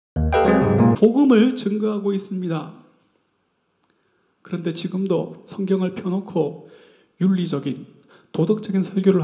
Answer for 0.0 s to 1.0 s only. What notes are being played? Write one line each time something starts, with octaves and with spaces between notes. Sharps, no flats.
D#2
G4 A4 B4 D#5 F5 G5
F#3 G#3 C4 G#4
G#2 C3
A#2 G#3 A#3